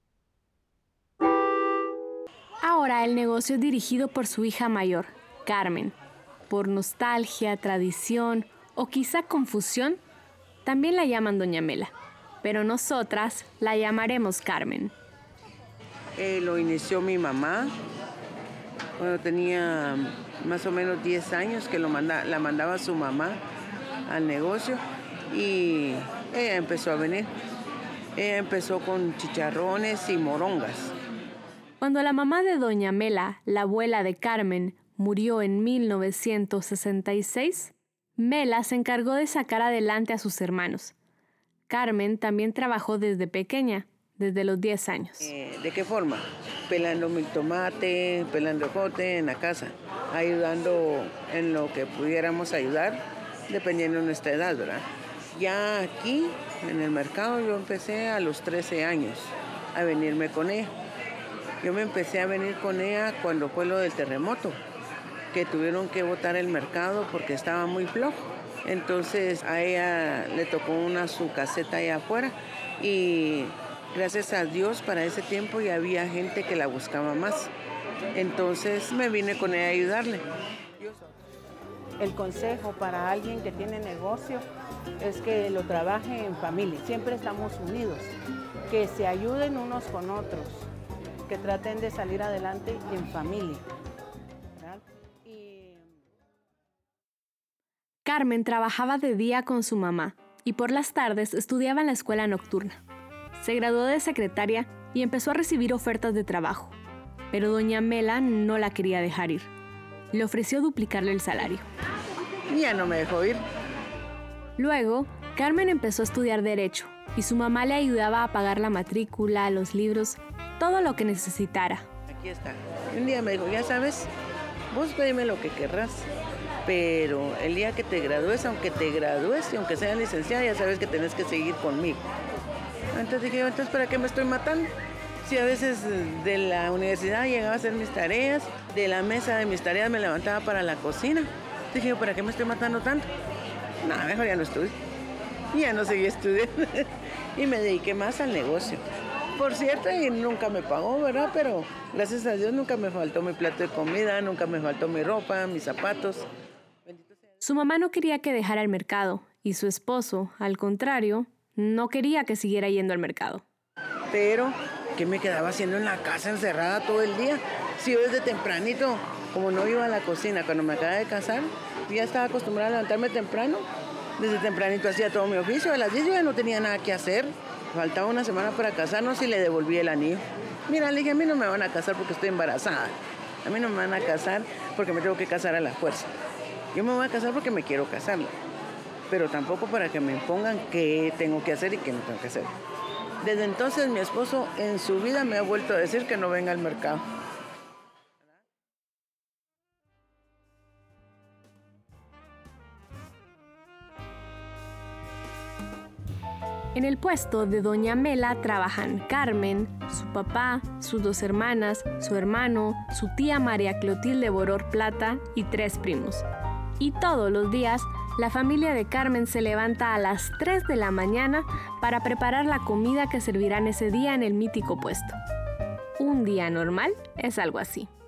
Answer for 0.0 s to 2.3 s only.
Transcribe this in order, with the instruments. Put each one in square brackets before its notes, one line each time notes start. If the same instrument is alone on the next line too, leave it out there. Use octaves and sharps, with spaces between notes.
[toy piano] E4 G5 B5 [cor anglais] G4 [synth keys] G#4 B4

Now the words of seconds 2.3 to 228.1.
Ahora el negocio es dirigido por su hija mayor, Carmen. Por nostalgia, tradición o quizá confusión, también la llaman Doña Mela, pero nosotras la llamaremos Carmen. Eh, lo inició mi mamá cuando tenía más o menos 10 años que lo manda, la mandaba su mamá al negocio y ella empezó a venir. Ella empezó con chicharrones y morongas. Cuando la mamá de Doña Mela, la abuela de Carmen, murió en 1966, Mela se encargó de sacar adelante a sus hermanos. Carmen también trabajó desde pequeña desde los 10 años. Eh, ¿De qué forma? Pelando mil tomate, pelando jote en la casa, ayudando en lo que pudiéramos ayudar, dependiendo de nuestra edad, ¿verdad? Ya aquí, en el mercado, yo empecé a los 13 años a venirme con ella. Yo me empecé a venir con ella cuando fue lo del terremoto, que tuvieron que botar el mercado porque estaba muy flojo. Entonces a ella le tocó una su caseta allá afuera y Gracias a Dios para ese tiempo ya había gente que la buscaba más. Entonces me vine con ella a ayudarle. El consejo para alguien que tiene negocio es que lo trabaje en familia. Siempre estamos unidos. Que se ayuden unos con otros. Que traten de salir adelante en familia. Carmen trabajaba de día con su mamá y por las tardes estudiaba en la escuela nocturna. Se graduó de secretaria y empezó a recibir ofertas de trabajo, pero doña Mela no la quería dejar ir. Le ofreció duplicarle el salario. Ya no me dejó ir. Luego, Carmen empezó a estudiar derecho y su mamá le ayudaba a pagar la matrícula, los libros, todo lo que necesitara. Aquí está. Un día me dijo, ya sabes, vos pedime lo que querrás, pero el día que te gradúes, aunque te gradúes y aunque seas licenciada, ya sabes que tenés que seguir conmigo. Entonces dije, entonces ¿para qué me estoy matando? Si a veces de la universidad llegaba a hacer mis tareas, de la mesa de mis tareas me levantaba para la cocina. Dije, ¿para qué me estoy matando tanto? Nada, mejor ya no estudié. Y ya no seguí estudiando. y me dediqué más al negocio. Por cierto, y nunca me pagó, ¿verdad? Pero gracias a Dios nunca me faltó mi plato de comida, nunca me faltó mi ropa, mis zapatos. Su mamá no quería que dejara el mercado y su esposo, al contrario, no quería que siguiera yendo al mercado. Pero, ¿qué me quedaba haciendo en la casa encerrada todo el día? Si yo desde tempranito, como no iba a la cocina cuando me acababa de casar, ya estaba acostumbrada a levantarme temprano. Desde tempranito hacía todo mi oficio. A las 10 yo ya no tenía nada que hacer. Faltaba una semana para casarnos y le devolví el anillo. Mira, le dije, a mí no me van a casar porque estoy embarazada. A mí no me van a casar porque me tengo que casar a la fuerza. Yo me voy a casar porque me quiero casar. Pero tampoco para que me impongan qué tengo que hacer y qué no tengo que hacer. Desde entonces mi esposo en su vida me ha vuelto a decir que no venga al mercado. En el puesto de Doña Mela trabajan Carmen, su papá, sus dos hermanas, su hermano, su tía María Clotilde Boror Plata y tres primos. Y todos los días, la familia de Carmen se levanta a las 3 de la mañana para preparar la comida que servirán ese día en el mítico puesto. Un día normal es algo así.